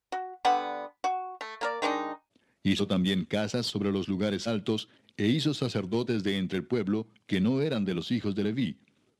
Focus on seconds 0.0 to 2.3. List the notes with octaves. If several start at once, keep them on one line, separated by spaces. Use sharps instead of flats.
F#4
D3 G3 B3 F#5
F#4
A3
A#3 A#4 D5
D#3 G#3 D4 D#4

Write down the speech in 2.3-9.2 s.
Hizo también casas sobre los lugares altos, e hizo sacerdotes de entre el pueblo, que no eran de los hijos de Leví.